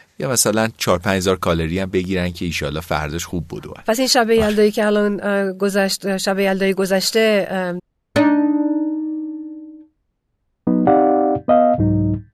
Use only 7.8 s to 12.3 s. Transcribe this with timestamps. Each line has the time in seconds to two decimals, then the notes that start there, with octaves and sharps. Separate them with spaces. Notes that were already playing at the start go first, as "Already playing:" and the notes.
8.16 D4 D#4
10.67 F#3 B3 D#4
10.87 C4 D#4 G4 D5 F5 F#5
11.48 B3 D#5 F5
11.78 C2 G#2 F#3 D#4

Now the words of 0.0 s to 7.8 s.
یا مثلا 4 5000 کالری هم بگیرن که ایشالله فرداش خوب بدوئن پس این شب یلدایی که الان گذشت شب یلدایی گذشته